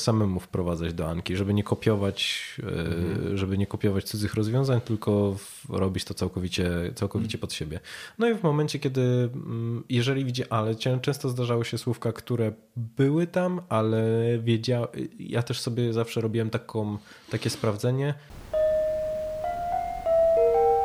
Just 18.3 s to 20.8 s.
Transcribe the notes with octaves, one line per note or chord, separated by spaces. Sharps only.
D#5
F5
F#5
E5
A#4
G5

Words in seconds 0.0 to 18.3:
samemu wprowadzać do Anki, żeby nie kopiować, mhm. żeby nie kopiować cudzych rozwiązań, tylko robić to całkowicie, całkowicie mhm. pod siebie. No i w momencie, kiedy mm, jeżeli widzi, ale często zdarzały się słówka, które były tam, ale wiedział, ja też sobie zawsze robiłem taką, takie sprawdzenie,